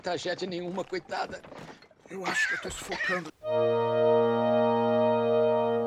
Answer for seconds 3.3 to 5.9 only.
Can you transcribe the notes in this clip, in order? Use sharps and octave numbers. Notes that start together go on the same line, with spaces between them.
A#2 A#3 D#5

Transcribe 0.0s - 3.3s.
tragédia nenhuma, coitada. Eu acho que eu tô sufocando,